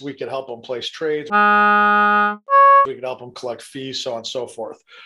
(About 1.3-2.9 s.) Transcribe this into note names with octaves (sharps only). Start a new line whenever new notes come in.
G#3
C#5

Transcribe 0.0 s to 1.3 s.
We can help them place trades.